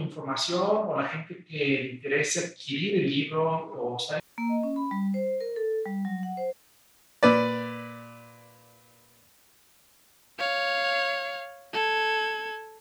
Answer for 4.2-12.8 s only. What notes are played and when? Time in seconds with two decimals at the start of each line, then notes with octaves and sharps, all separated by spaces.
4.38 A#3
4.49 D#5
4.63 C#4
4.76 B5
4.91 G3
5.14 C5
5.41 A#4
5.56 A4
5.86 G3
6.05 F#3
6.23 F#5
6.37 C5
7.23 A#2 B4 D5
10.39 C#5 F5
11.73 A4 G#6